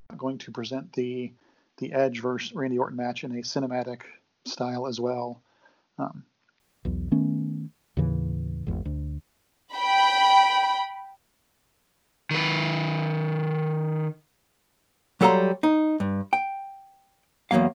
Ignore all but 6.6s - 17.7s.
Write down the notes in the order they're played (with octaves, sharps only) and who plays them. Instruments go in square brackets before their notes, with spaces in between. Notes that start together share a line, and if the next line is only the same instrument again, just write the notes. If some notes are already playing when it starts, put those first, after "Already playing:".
[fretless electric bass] B1 E2
D#3 A3 B3 C#4
D#2 A2 C#3 E3
G#1 E2
D2
[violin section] G5 B5
[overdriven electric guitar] D#3 B4
[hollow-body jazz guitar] F#3 G3 A4 F5 A#5 C6
D#4
G2
G5
E2 G#2 F#3 A#3 F5